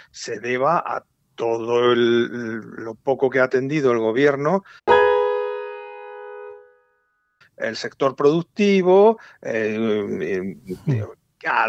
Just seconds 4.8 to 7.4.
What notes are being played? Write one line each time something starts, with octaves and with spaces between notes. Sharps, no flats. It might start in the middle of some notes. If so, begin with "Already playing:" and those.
G#4 B4 A#5 G#6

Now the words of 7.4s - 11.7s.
el sector productivo, eh, eh, a,